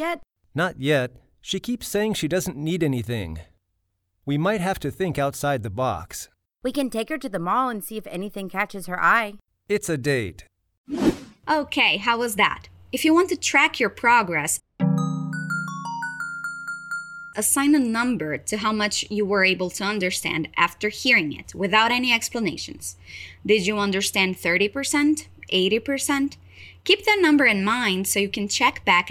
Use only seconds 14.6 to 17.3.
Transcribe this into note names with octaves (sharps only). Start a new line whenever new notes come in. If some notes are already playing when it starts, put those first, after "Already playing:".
D#3 F#3 C4
D#6
F#6
F6
C#6
A#5
F#6
F6
F6
F6
F6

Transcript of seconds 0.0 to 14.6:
yet? Not yet. She keeps saying she doesn't need anything. We might have to think outside the box. We can take her to the mall and see if anything catches her eye. It's a date. Okay, how was that? If you want to track your progress,